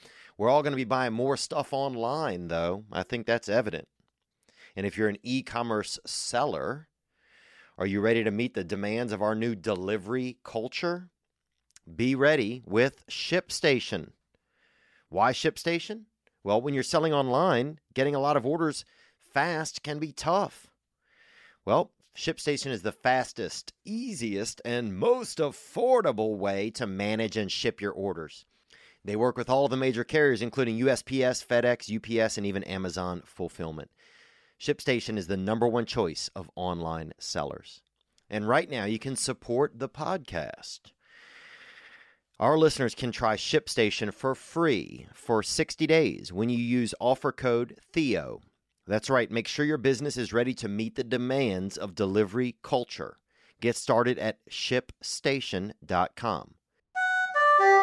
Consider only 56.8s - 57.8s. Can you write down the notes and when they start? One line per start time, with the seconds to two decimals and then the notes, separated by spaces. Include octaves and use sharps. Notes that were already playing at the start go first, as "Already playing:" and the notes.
56.96 F#5
57.35 D5
57.59 G4